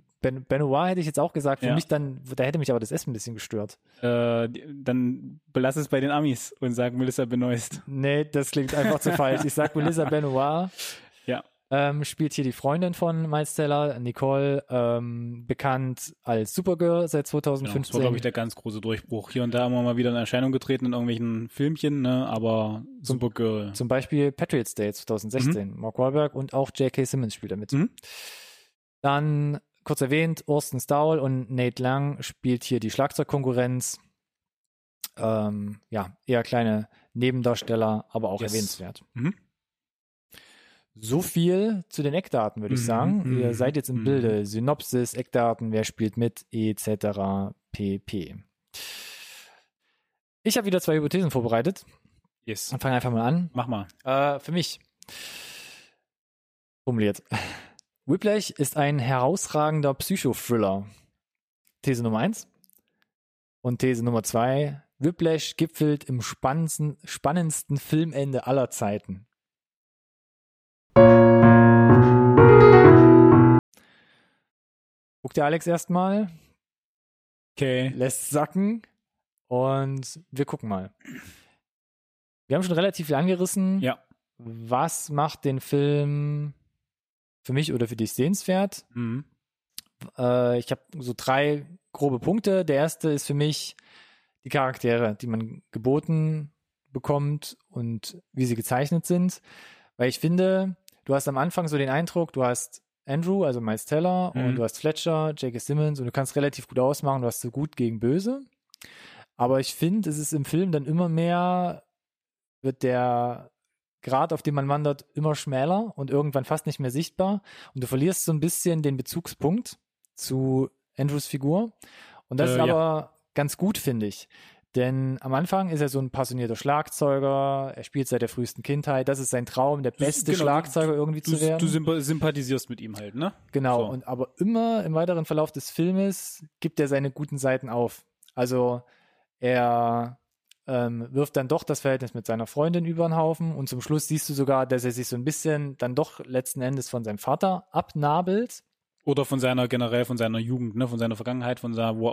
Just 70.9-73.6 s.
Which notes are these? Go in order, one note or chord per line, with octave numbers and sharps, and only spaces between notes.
A#2 C#5
A#2
B2
B2 A#4
G#4
G#4
F#4
B2 E4
B2